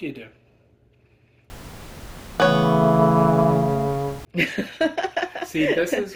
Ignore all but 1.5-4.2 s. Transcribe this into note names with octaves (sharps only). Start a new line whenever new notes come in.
C#3 E3 A3 B3 C#5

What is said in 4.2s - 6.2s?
See, this is